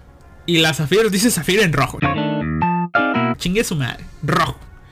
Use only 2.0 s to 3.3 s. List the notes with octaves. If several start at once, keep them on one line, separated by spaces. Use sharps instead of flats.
F2 D3 F3 F4 A#4 C#5
D#3 A3 D4
D#2
F3 A5
C4 D#4 G4 G#4 D5 F5
B2 A#3 E4 F#4 A#4